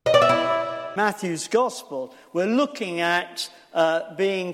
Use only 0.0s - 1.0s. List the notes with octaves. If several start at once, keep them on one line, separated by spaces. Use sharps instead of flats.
D#5
D5
E5
E4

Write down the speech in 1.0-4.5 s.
Matthew's Gospel. We're looking at uh, being